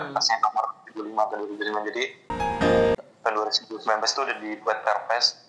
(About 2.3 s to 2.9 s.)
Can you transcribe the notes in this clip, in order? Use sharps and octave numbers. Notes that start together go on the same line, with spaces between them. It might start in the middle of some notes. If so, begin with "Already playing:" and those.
Already playing: G2 F3 A#3 A#5
G#5
G2 F3 A#3 D#5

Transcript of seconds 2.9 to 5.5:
tahun 2019 itu udah dibuat perpes